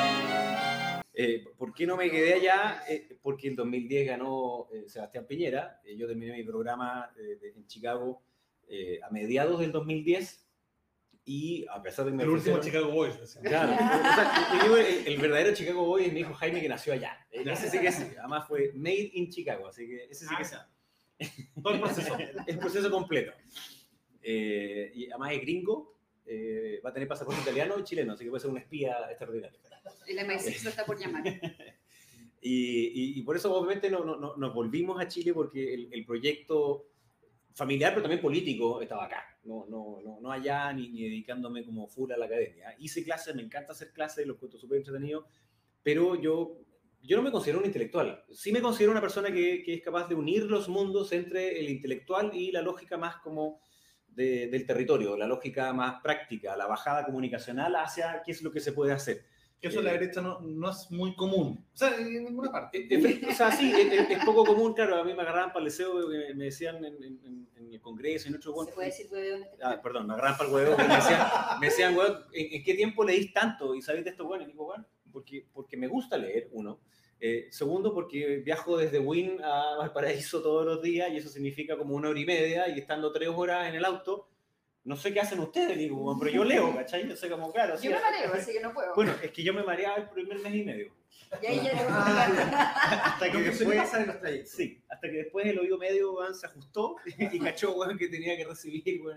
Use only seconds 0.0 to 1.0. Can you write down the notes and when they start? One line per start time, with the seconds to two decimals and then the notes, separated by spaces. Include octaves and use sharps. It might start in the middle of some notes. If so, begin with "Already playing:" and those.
Already playing: C3 D#3 G#3 C#4 D#5 F5
0.24 E5 F#5
0.56 C#3 F3 A#3 F5 G5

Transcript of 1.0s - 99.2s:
Eh, ¿Por qué no me quedé allá? Eh, porque en 2010 ganó Sebastián Piñera. yo terminé mi programa en Chicago a mediados del 2010. Y a pesar de que me El último Chicago Boys. Claro. el, verdadero Chicago Boys es mi hijo Jaime que nació allá. Ese sí que sí. Además fue made in Chicago. Así que ese sí que sí. Todo el proceso. el proceso completo. Eh, y además es gringo, eh, va a tener pasaporte italiano y chileno, así que puede ser un espía extraordinario. El MI6 está por llamar. y, y, por eso obviamente no, no, nos volvimos a Chile porque el, el, proyecto familiar, pero también político, estaba acá, no, no, no, no allá ni, ni, dedicándome como full a la academia. Hice clases, me encanta hacer clases, los cuento súper entretenidos, pero yo yo no me considero un intelectual. Sí me considero una persona que, es capaz de unir los mundos entre el intelectual y la lógica más como del territorio, la lógica más práctica, la bajada comunicacional hacia qué es lo que se puede hacer. Que eso en la eh, derecha no, no, es muy común. O sea, en ninguna parte. o sea, sí, es, poco común, claro. A mí me agarraban para el deseo, me, decían en, el Congreso y en otro ¿Se puede decir huevo? Ah, perdón, me agarraban para el huevo. Me decían, me decían ¿en, qué tiempo leís tanto? Y sabéis de esto, bueno, y digo, bueno, porque, porque me gusta leer, uno. Eh, segundo, porque viajo desde Wynn a Valparaíso todos los días y eso significa como una hora y media y estando tres horas en el auto, no sé qué hacen ustedes, digo, pero yo leo, ¿cachai? Yo sé como, claro. Yo me mareo, así que no puedo. Bueno, es que yo me mareaba el primer mes y medio. Y ahí ya hasta que después, sí, hasta que después el oído medio se ajustó y cachó que tenía que recibir